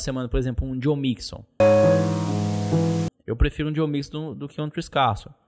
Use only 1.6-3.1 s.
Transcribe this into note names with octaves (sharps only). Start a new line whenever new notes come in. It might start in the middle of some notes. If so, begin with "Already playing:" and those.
Already playing: G#2 C#5
E3
G#2
E3